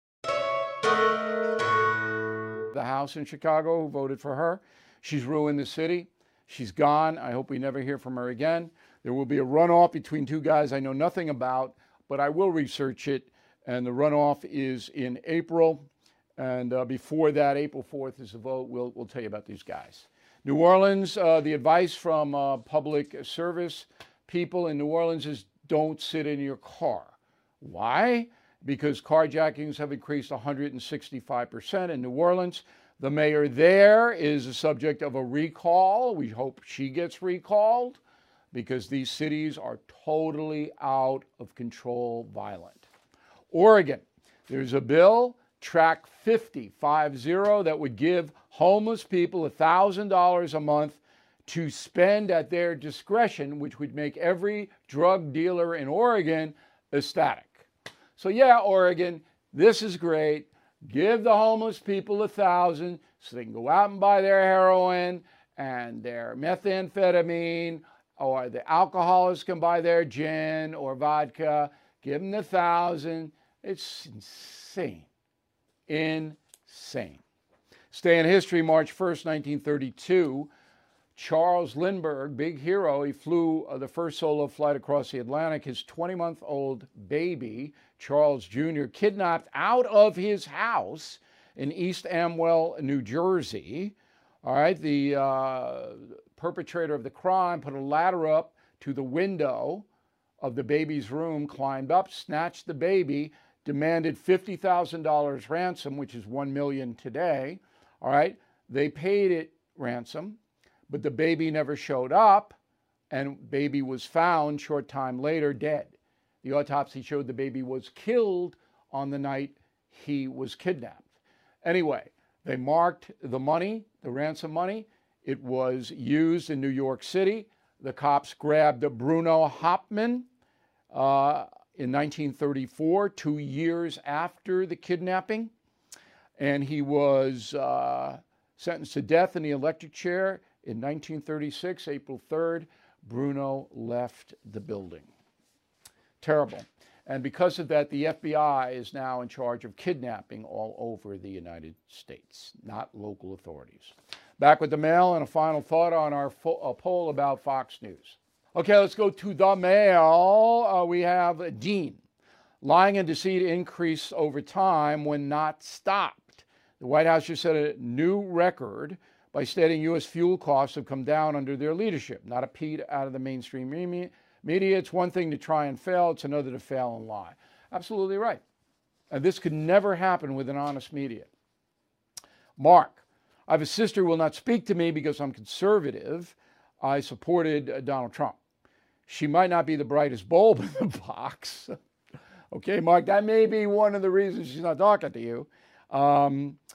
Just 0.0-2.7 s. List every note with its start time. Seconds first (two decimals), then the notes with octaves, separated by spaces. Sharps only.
0.24 C#5 E5
0.83 A3 A#4 D#5 F#5
1.59 A2 F#4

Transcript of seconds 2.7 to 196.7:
the house in Chicago who voted for her. She's ruined the city. She's gone. I hope we never hear from her again. There will be a runoff between two guys I know nothing about, but I will research it. And the runoff is in April. And uh, before that, April 4th is the vote. We'll, we'll tell you about these guys. New Orleans, uh, the advice from uh, public service people in New Orleans is don't sit in your car. Why? Because carjackings have increased 165% in New Orleans. The mayor there is the subject of a recall. We hope she gets recalled because these cities are totally out of control violent. Oregon, there's a bill, track 50, 50, that would give homeless people $1,000 a month to spend at their discretion, which would make every drug dealer in Oregon ecstatic. So, yeah, Oregon, this is great. Give the homeless people a thousand so they can go out and buy their heroin and their methamphetamine, or the alcoholics can buy their gin or vodka. Give them the thousand. It's insane. Insane. Stay in history, March 1st, 1932. Charles Lindbergh, big hero, he flew uh, the first solo flight across the Atlantic. His 20 month old baby, Charles Jr., kidnapped out of his house in East Amwell, New Jersey. All right, the uh, perpetrator of the crime put a ladder up to the window of the baby's room, climbed up, snatched the baby, demanded $50,000 ransom, which is 1 million today. All right, they paid it ransom but the baby never showed up, and baby was found short time later dead. The autopsy showed the baby was killed on the night he was kidnapped. Anyway, they marked the money, the ransom money. It was used in New York City. The cops grabbed Bruno Hauptmann uh, in 1934, two years after the kidnapping, and he was uh, sentenced to death in the electric chair. In 1936, April 3rd, Bruno left the building. Terrible. And because of that, the FBI is now in charge of kidnapping all over the United States, not local authorities. Back with the mail and a final thought on our fo- poll about Fox News. Okay, let's go to the mail. Uh, we have Dean. Lying and deceit increase over time when not stopped. The White House just set a new record by stating U.S. fuel costs have come down under their leadership. Not a peep out of the mainstream media. It's one thing to try and fail, it's another to fail and lie. Absolutely right. And this could never happen with an honest media. Mark, I have a sister who will not speak to me because I'm conservative. I supported uh, Donald Trump. She might not be the brightest bulb in the box. okay, Mark, that may be one of the reasons she's not talking to you. Um,